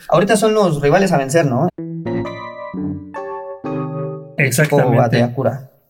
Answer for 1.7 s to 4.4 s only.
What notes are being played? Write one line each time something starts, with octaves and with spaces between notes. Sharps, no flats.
E3
A1 A#2 F3 C#4 A#5 B6
D5 D#5 B5 C6 D6 B6
F#2 D3
G4 C#5 A5
C3 D#3 G4 A4 C#5 D#6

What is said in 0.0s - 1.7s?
Ahorita son los rivales a vencer, ¿no?